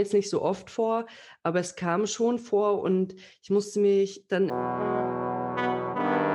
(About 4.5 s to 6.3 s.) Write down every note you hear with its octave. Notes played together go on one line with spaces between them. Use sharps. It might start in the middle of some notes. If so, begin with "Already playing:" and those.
Already playing: E2 B2 F#3
G#3
B3
G#1 G2 D#3 B3